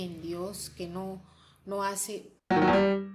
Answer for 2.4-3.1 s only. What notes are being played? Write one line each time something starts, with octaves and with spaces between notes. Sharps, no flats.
F#3
D#3
F#3
E2
G3